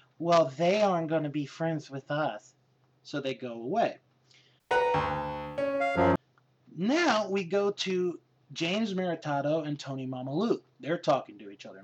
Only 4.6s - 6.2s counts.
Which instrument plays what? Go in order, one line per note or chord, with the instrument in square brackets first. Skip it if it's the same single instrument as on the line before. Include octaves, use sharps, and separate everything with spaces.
[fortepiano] B4 F#5 A#5
D2
C#4
[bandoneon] F5
F#2 F3 F#3